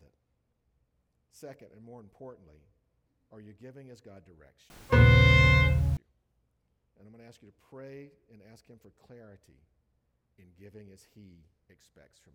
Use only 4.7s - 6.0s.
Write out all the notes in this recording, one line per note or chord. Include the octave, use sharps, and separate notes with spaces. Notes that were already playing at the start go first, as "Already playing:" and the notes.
D#1 A#1 C#3 B3 C5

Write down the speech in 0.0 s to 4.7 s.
it? Second, and more importantly, are you giving as God directs